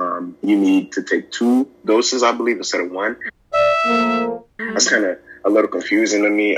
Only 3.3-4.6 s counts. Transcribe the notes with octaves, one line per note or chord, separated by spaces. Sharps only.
D5 E5
F3 A3 A#3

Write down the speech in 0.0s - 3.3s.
Um, you need to take two doses, I believe, instead of one.